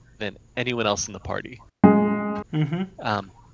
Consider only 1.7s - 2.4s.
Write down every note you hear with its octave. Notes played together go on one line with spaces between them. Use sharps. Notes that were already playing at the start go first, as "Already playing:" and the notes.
G#3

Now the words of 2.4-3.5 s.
Mm-hmm. Um,